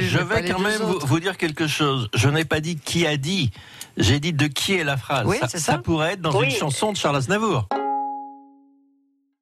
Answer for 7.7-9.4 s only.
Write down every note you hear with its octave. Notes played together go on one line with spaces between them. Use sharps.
C#4 G#4